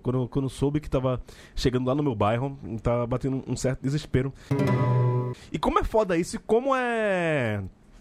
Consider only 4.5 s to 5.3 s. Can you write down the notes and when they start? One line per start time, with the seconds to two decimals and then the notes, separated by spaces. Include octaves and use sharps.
4.51 C#3
4.59 G3
4.67 B2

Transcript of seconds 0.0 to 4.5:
Quando, quando soube que tava chegando lá no meu bairro, tava batendo um certo desespero.